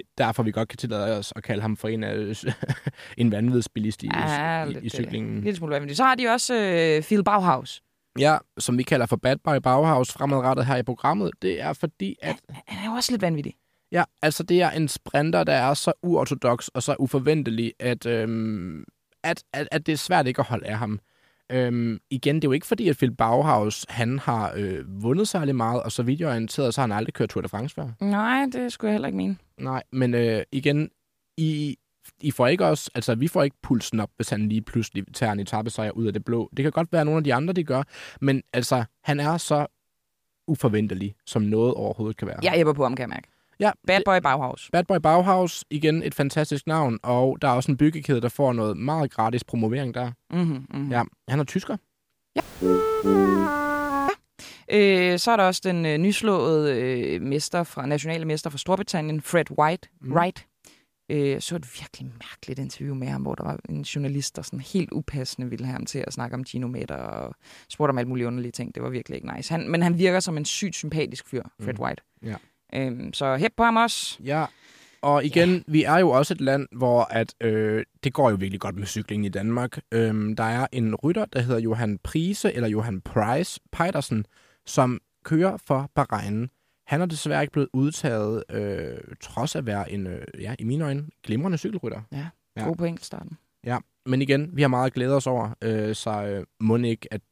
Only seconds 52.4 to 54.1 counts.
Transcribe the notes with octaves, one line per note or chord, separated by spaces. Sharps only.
F#2 A4
G2 A4
G4
F#4
E4
D4
C#4